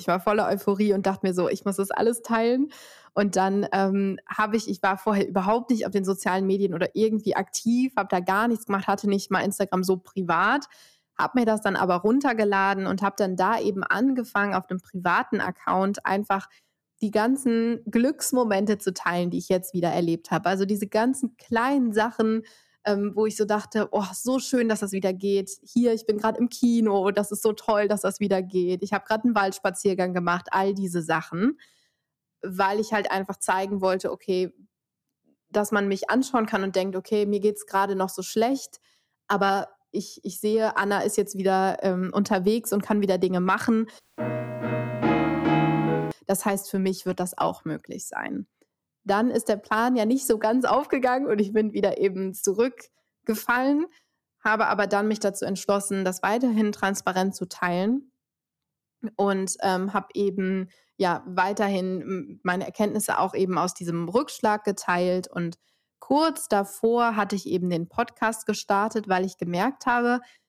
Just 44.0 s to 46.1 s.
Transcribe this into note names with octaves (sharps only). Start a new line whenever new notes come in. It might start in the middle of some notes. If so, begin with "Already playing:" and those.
B2 A#3 D#4
B2 A#3 D#4
D#2 D#3 A#3 C#4 E4
D#2 D#3 A#3 C#4 E4
D#3 G#3 B3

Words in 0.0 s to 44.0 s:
Ich war voller Euphorie und dachte mir so, ich muss das alles teilen. Und dann ähm, habe ich, ich war vorher überhaupt nicht auf den sozialen Medien oder irgendwie aktiv, habe da gar nichts gemacht, hatte nicht mal Instagram so privat, habe mir das dann aber runtergeladen und habe dann da eben angefangen, auf dem privaten Account einfach die ganzen Glücksmomente zu teilen, die ich jetzt wieder erlebt habe. Also diese ganzen kleinen Sachen, ähm, wo ich so dachte, oh, so schön, dass das wieder geht. Hier, ich bin gerade im Kino, das ist so toll, dass das wieder geht. Ich habe gerade einen Waldspaziergang gemacht, all diese Sachen, weil ich halt einfach zeigen wollte, okay, dass man mich anschauen kann und denkt, okay, mir geht's gerade noch so schlecht, aber ich, ich sehe, Anna ist jetzt wieder ähm, unterwegs und kann wieder Dinge machen.